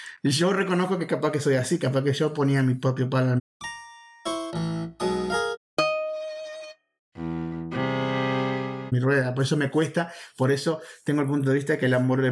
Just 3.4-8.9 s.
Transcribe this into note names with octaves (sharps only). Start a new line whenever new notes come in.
A#5 D6
E4 C5 C#6
A1 E3
B1 B2 G#3 D#6
G#4 A#4 F5
D#5
E2
C3 G3 G#4